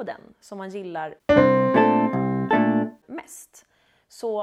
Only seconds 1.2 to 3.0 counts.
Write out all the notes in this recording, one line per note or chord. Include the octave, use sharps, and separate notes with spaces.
D4
C2 C4
A#2 A3 D4 A4
C2
A#2 A3 D4 A4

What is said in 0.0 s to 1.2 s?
den som man gillar